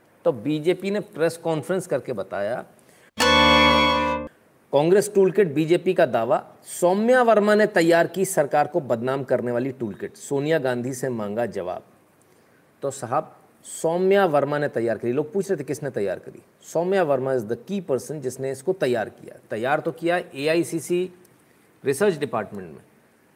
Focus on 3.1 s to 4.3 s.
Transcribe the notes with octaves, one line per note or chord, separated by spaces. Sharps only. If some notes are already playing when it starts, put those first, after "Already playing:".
D#2 D4 B4 C5 A5 C#6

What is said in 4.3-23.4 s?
कांग्रेस टूल किट बीजेपी का दावा, सौम्या वर्मा ने तैयार की सरकार को बदनाम करने वाली टूल किट सोनिया गांधी से मांगा जवाब। तो साहब, सौम्या वर्मा ने तैयार करी। लोग पूछ रहे थे, किसने तैयार करी? Saumya Verma is the key person जिसने इसको तैयार किया। तैयार तो किया एआईसीसी रिसर्च डिपार्टमेंट में।